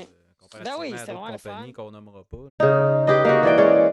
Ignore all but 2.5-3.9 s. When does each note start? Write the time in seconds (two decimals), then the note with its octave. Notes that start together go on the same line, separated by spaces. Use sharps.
2.60 C#3 D#4
3.07 G4 G#4 B4 D#5
3.25 A#3 D#4 F#4
3.43 E3 D5 G5
3.58 G#3 C#4 C#5 D5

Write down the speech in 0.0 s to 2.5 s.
euh, comparativement oui, à c'est d'autres compagnies qu'on nommera pas.